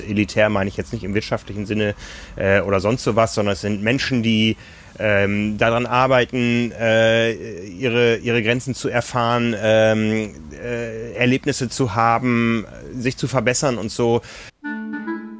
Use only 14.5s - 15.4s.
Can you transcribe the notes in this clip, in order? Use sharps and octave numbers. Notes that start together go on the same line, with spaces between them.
A3 D4
G#3 D4
E4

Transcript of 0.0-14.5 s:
Elitär meine ich jetzt nicht im wirtschaftlichen Sinne äh, oder sonst sowas, sondern es sind Menschen, die ähm, daran arbeiten, äh, ihre, ihre Grenzen zu erfahren, ähm, äh, Erlebnisse zu haben, sich zu verbessern und so.